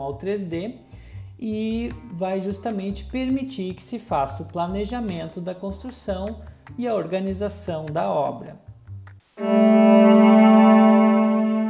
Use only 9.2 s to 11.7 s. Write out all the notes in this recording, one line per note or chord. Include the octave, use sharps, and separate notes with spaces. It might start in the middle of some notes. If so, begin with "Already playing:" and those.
G3 A3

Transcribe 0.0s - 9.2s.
ao 3D e vai justamente permitir que se faça o planejamento da construção e a organização da obra.